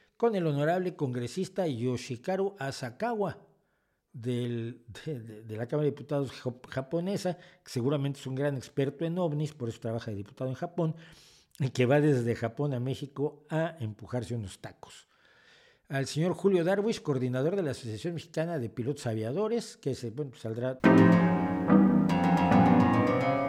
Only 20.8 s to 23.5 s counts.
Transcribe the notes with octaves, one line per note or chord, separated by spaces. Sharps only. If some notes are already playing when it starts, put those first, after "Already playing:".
A2 F3 A3 C4 D#4 G4
G#2
F#2
E3 G3 B3 D#4
F2
F#2
F2
F#2 A#2 G3 B3
G2
A2
B2
C3
C#3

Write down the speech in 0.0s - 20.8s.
con el honorable congresista Yoshikaru Asakawa de, la Cámara de Diputados japonesa, que seguramente es un gran experto en ovnis, por eso trabaja de diputado en Japón, y que va desde Japón a México a empujarse unos tacos al señor Julio Darwish, coordinador de la Asociación Mexicana de Pilotos Aviadores, que bueno, saldrá